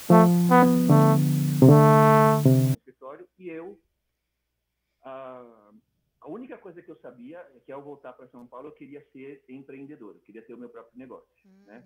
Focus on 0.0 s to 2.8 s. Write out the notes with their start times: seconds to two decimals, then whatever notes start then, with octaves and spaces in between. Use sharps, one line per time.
0.10 F3 A3
0.50 B3
0.63 B3
0.89 D3 A3
1.62 C3
1.68 D3 A3
2.46 C3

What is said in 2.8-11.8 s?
escritório, e eu, a, a única coisa que eu sabia é que ao voltar para São Paulo eu queria ser empreendedor, eu queria ter o meu próprio negócio, né?